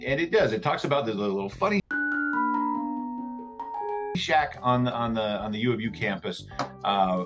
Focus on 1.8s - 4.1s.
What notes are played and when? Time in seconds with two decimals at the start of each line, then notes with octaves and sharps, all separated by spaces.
1.91 D4 F#6
2.12 D4 F6
2.33 A#3 B5
2.54 D4 A#5
2.75 B3
2.97 B3
3.18 C#4
3.39 A4
3.60 C#4 A#5
3.74 G#5
3.81 G#4
3.89 G#5